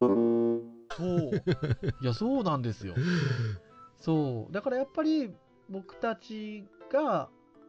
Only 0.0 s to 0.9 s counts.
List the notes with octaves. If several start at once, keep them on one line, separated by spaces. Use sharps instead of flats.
B2
G2
A#2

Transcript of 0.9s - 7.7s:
そう。いや、そうなんですよ。そう。だからやっぱり僕たちが